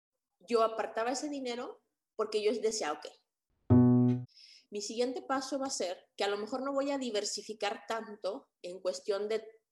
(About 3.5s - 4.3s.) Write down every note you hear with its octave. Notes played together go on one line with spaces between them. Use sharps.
B2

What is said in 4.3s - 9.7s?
mi siguiente paso va a ser que a lo mejor no voy a diversificar tanto en cuestión de